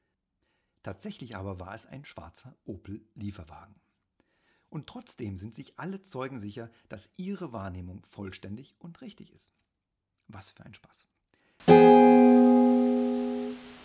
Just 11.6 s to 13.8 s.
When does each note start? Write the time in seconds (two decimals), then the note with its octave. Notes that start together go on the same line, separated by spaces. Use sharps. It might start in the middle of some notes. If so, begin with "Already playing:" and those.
11.68 B3 G#4 C5 G5 G#5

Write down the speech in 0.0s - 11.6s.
Tatsächlich aber war es ein schwarzer Opel Lieferwagen. Und trotzdem sind sich alle Zeugen sicher, dass ihre Wahrnehmung vollständig und richtig ist. Was für ein Spaß.